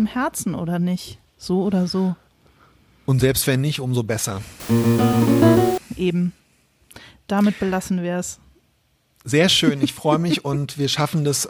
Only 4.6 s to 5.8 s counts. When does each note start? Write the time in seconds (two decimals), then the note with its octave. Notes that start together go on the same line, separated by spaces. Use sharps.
4.69 A#2
4.84 A#2
4.98 A#2 B3
5.13 A#2
5.22 D#4
5.27 A#2 C#4
5.42 A#2 E4
5.57 A#2 F#4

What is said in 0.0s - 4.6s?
Herzen, oder nicht? So oder so. Und selbst wenn nicht, umso besser.